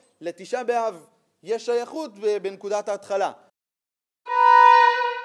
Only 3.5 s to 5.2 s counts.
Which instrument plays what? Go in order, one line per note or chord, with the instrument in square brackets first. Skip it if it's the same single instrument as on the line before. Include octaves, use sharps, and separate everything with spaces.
[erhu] B4 [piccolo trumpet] A#5